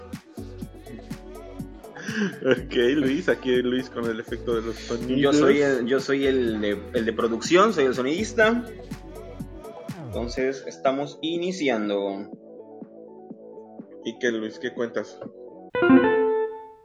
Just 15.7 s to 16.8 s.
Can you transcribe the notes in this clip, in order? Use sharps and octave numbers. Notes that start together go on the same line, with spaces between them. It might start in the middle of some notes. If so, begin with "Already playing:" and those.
B4
F4
C4
B4
A4